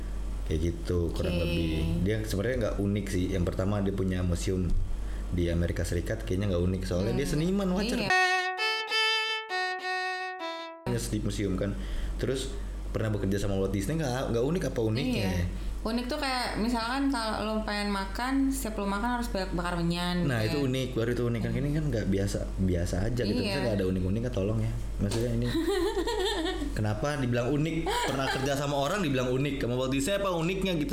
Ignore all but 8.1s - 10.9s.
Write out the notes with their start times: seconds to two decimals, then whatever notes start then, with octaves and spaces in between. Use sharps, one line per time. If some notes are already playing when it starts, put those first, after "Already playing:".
Already playing: F#4
8.59 A4
8.90 A4
9.50 F#4
9.81 F#4
10.40 E4